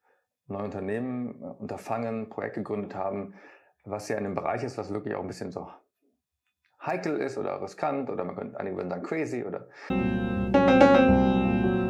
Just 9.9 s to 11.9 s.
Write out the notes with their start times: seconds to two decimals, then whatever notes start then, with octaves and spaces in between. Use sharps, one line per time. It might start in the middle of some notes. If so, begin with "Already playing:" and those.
Already playing: C2 F#3 A#3 C4
9.99 A#2
10.17 A#3
10.35 C2
10.54 F#3 C#4
10.68 A#2 C4
10.81 C#4
10.91 A#3 C4
11.08 C2
11.27 F#3
11.45 A#2
11.63 F#3